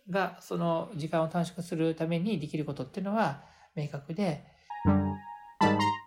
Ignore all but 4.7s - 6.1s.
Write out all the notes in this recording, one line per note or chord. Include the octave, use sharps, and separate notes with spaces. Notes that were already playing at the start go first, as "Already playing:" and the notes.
Already playing: G#5 A#5
F#2 D3 G3
G#2 D#3 G3 A5 B5
A#5 C6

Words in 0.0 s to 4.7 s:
が、その時間を短縮するためにできることっていうのは明確で、